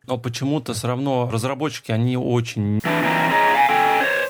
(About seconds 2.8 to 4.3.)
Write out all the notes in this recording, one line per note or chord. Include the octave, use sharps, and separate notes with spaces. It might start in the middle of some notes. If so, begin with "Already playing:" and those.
E3 D4
E3 F#3 A#3 C4 D4 D#4
D#4 G#4 C#5 D#5 A#5
F5 G#5
C#4 A4 G5
C5 C#5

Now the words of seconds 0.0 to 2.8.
Но почему-то все равно разработчики, они очень